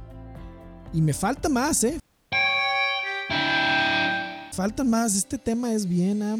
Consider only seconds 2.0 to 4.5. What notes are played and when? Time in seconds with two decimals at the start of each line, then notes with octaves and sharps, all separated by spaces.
2.33 C#5 G5
3.05 G4
3.30 D4 E4 G5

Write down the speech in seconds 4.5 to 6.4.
Falta más. Este tema es bien,